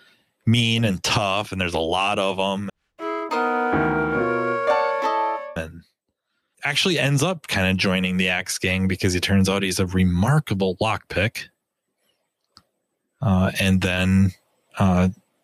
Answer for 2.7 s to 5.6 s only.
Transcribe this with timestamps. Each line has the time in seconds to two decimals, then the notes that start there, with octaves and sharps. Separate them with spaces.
3.00 E4 G#4
3.31 B3 D#4 A#4 C5 D#6
3.72 D2 D#3 E3
4.15 B2 F4 C#5
4.67 D5 F5 F#5 A5
5.02 E4 A4 D#5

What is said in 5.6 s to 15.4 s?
And actually ends up kind of joining the Axe Gang because he turns out he's a remarkable lockpick. Uh, and then uh,